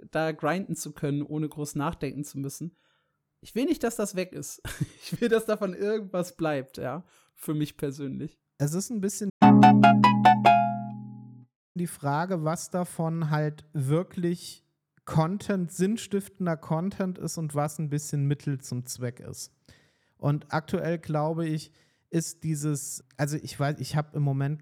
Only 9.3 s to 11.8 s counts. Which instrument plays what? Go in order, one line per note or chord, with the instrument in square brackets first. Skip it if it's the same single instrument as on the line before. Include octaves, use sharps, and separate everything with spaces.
[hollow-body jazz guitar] B2 G#3 C#4 F#5 A5
F#5 A5
F5 G#5
G#5 B5
F#5 A5
F5 G#5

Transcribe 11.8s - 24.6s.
die Frage, was davon halt wirklich Content, sinnstiftender Content ist und was ein bisschen Mittel zum Zweck ist. Und aktuell glaube ich, ist dieses, also ich weiß, ich habe im Moment